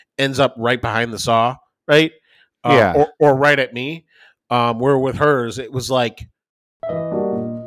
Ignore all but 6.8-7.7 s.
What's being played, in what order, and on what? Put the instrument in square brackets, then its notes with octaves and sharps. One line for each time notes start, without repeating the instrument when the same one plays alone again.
[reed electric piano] E5
[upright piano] E3 [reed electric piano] D#5
[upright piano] G3 A#3 D4 F#4
A#2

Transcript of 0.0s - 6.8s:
ends up right behind the saw, right? Uh, Yeah. or, or right at me. Um, where with hers, it was like,